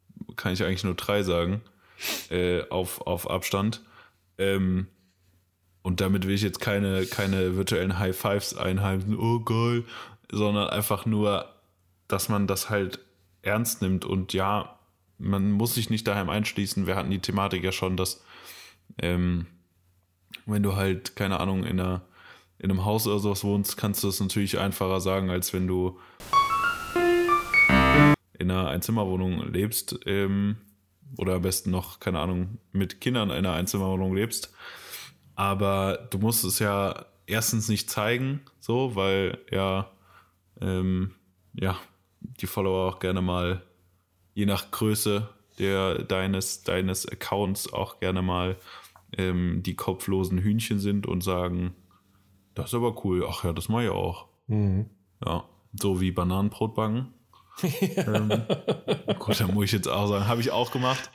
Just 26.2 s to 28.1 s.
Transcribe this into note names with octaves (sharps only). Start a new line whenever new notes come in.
C#6
E6
F6
F4
D6
C#7
C2
D3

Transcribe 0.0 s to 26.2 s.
kann ich eigentlich nur drei sagen. Äh, auf, auf Abstand. Ähm, und damit will ich jetzt keine, keine virtuellen High Fives einheimsen, oh geil, sondern einfach nur, dass man das halt ernst nimmt und ja, man muss sich nicht daheim einschließen. Wir hatten die Thematik ja schon, dass ähm, wenn du halt, keine Ahnung, in einer in einem Haus oder sowas wohnst, kannst du das natürlich einfacher sagen, als wenn du